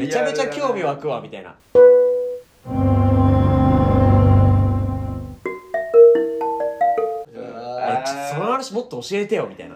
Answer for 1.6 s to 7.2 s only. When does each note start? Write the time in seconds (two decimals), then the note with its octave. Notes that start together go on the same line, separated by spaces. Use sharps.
1.75 B4
2.65 G1 D2 G2 B2 C4
5.46 F#4
5.74 E5
5.94 A#4
6.15 E4
6.41 A5
6.60 D5
6.81 F5
6.98 A4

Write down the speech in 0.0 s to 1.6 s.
めちゃめちゃ興味湧くわみたいな。